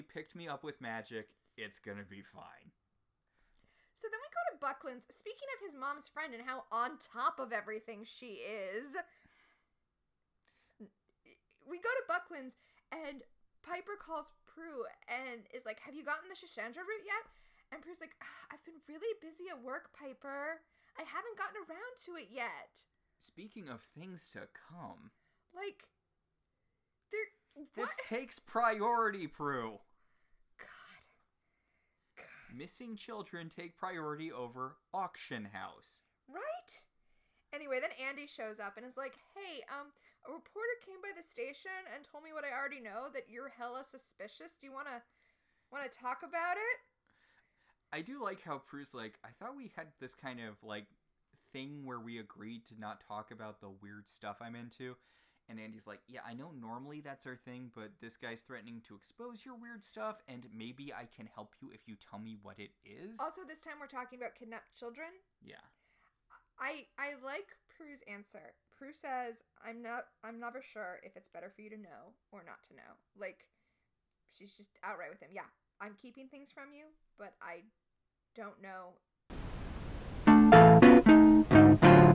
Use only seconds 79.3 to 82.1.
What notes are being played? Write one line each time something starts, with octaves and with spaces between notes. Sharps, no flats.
A3 D4
A2 E3 A4 F5
B3 C#4 F4 F#4 B4
A3 D#4
D2 G#2 D#4
D2 A2 D3 F#3 F4 C5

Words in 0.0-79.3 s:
picked me up with magic. It's gonna be fine. So then we go to Buckland's. Speaking of his mom's friend and how on top of everything she is, we go to Buckland's and Piper calls Prue and is like, Have you gotten the Schisandra root yet? And Prue's like, "Ah, I've been really busy at work, Piper. I haven't gotten around to it yet. Speaking of things to come, Like, there. this takes priority, Prue. God. Missing children take priority over auction house. Anyway, then Andy shows up and is like, "Hey, um, a reporter came by the station and told me what I already know that you're hella suspicious. Do you want to want to talk about it?" I do like how Prue's like, I thought we had this kind of like thing where we agreed to not talk about the weird stuff I'm into. And Andy's like, Yeah, I know normally that's our thing, but this guy's threatening to expose your weird stuff, and maybe I can help you if you tell me what it is. Also, this time we're talking about kidnapped children. yeah. I I like Prue's answer. Prue says, "I'm not. I'm never sure if it's better for you to know or not to know." Like, she's just outright with him. Yeah, I'm keeping things from you, but I don't know